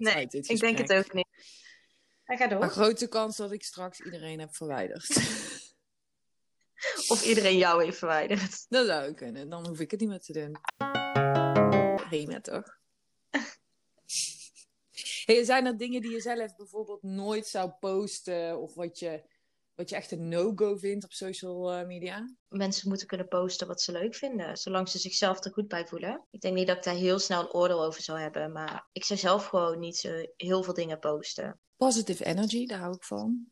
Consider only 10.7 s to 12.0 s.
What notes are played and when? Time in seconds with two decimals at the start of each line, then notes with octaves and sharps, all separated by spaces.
10.81 C#4
10.95 F#5
11.15 C#3
11.35 E4
11.56 G#2
11.72 G3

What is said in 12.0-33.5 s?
Prima toch? Hey, zijn er dingen die je zelf bijvoorbeeld nooit zou posten? Of wat je, wat je echt een no-go vindt op social eh, media? Mensen moeten kunnen posten wat ze leuk vinden, zolang ze zichzelf er goed bij voelen. Ik denk niet dat ik daar heel snel een oordeel over zou hebben, maar ik zou zelf gewoon niet zo heel veel dingen posten. Positive energy, daar hou ik van.